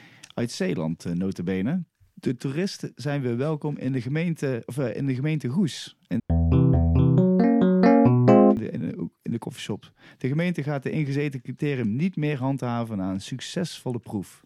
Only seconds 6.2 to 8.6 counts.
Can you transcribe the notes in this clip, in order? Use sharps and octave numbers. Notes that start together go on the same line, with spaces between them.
E2
C3 E3
E2
C3 E3
F#3
A#3 C#4
F#3
A#3 C#4
B2
G#3 C4 F4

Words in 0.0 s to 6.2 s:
Uit Zeeland, notabene. De toeristen zijn weer welkom in de gemeente, of, eh, in de gemeente Goes, in